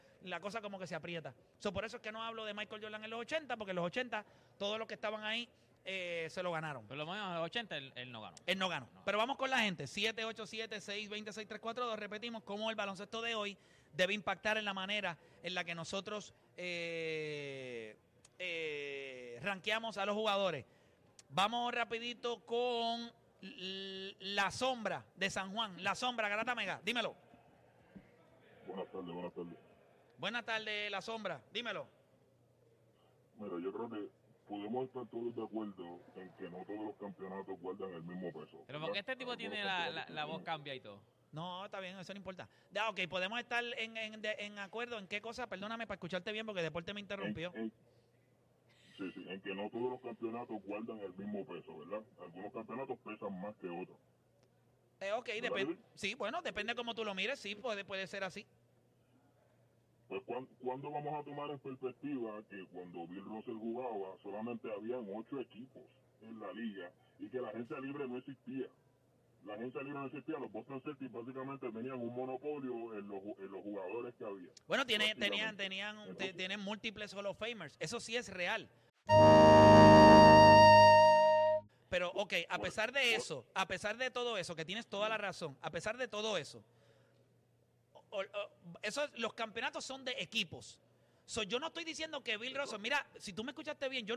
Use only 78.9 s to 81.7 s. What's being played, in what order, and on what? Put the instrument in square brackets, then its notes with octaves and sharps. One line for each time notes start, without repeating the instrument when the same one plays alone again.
[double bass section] G#1 [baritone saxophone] D#2 [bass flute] D#5 [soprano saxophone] A#5